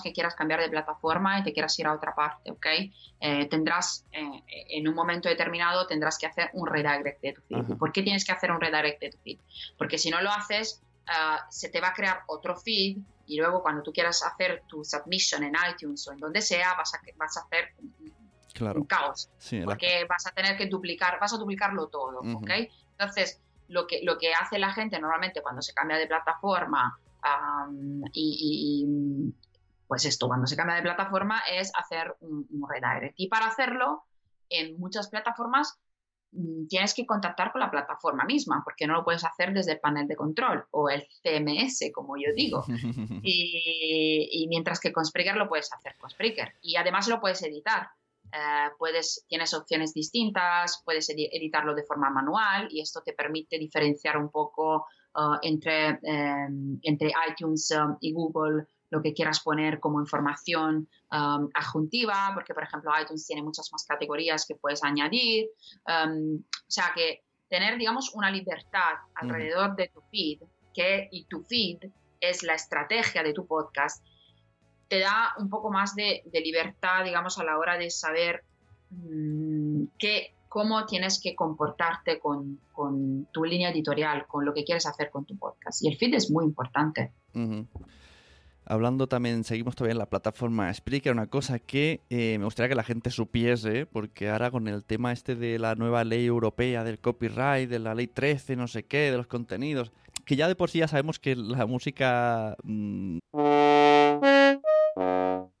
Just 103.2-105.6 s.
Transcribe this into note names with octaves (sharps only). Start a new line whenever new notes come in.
D3
C#4
D#5
F#2